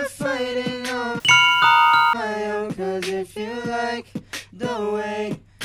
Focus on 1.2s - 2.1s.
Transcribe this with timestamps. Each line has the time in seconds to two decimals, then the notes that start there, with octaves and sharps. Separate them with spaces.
1.25 F#7
1.28 B5 F6 C#7 F7
1.62 A#5 D#6 F#6
1.94 F6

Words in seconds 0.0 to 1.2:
fighting on